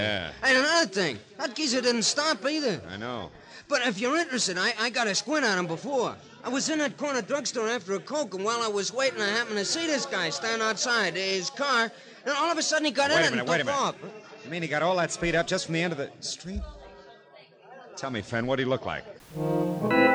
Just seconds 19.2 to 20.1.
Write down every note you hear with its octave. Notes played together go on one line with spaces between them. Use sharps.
D#3 F3
B2 G#3 A3
C4 E4 B4